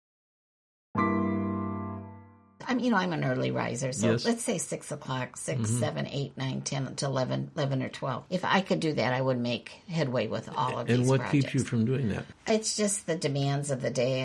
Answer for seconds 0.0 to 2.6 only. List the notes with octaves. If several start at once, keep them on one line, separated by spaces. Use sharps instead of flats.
G2 A#3 E4 C6 D6 B6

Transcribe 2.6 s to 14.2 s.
or, I'm, you know, I'm an early riser, so Yes. Mm-hmm. let's say six o'clock, six, seven, eight, nine, ten to 11, 11 or twelve. If I could do that, I would make headway with all of and these And what projects. keeps you from doing that? It's just the demands of the day.